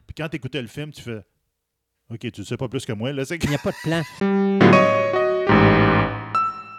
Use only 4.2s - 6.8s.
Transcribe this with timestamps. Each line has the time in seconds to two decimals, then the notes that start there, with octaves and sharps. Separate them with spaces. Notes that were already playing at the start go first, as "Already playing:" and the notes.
4.21 G3
4.60 A2 D3 F#3 G3 B3 F4
4.73 C#5 D#5 C#6 D#7
5.13 F#4 D#5
5.47 A1 G#2 G4
6.35 E6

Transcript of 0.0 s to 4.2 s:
Puis quand tu écoutais le film, tu fais, OK, tu ne sais pas plus que moi. Là, Il n'y a pas de plan.